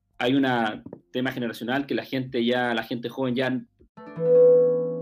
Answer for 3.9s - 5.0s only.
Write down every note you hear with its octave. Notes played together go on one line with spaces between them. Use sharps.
A3
D4
E3
B3
C#4